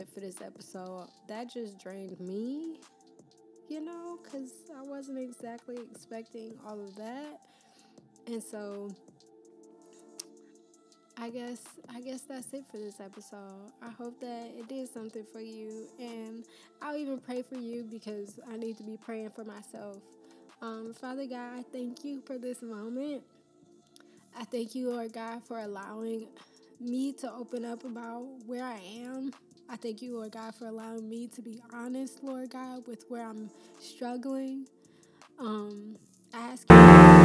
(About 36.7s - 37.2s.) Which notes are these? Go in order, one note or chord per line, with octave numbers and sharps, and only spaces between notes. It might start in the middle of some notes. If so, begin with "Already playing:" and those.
Already playing: D#2 F3 A4
D#2